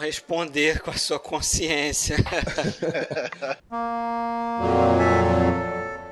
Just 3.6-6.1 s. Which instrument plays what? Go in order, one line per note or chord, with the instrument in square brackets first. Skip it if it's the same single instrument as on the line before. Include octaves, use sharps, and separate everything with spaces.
[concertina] A#3
[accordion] F2 A#2 F#3
[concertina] A4 E5 G#5
A4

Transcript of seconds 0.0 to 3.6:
responder com a sua consciência.